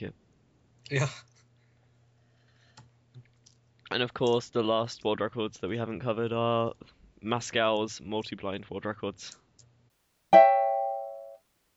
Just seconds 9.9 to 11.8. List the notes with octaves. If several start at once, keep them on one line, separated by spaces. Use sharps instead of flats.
C#5 E5 G5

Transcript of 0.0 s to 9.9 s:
it. Yeah. And of course, the last world records that we haven't covered are Marcell's multi-blind world records.